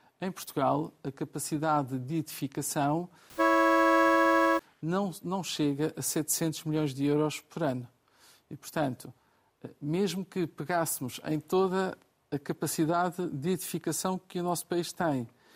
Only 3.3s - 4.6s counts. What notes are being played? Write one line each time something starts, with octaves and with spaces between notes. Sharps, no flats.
E4 C#5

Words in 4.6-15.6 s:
não, não chega a 700 milhões de euros por ano. E, portanto, eh, mesmo que pegássemos em toda a capacidade de edificação que o nosso país tem,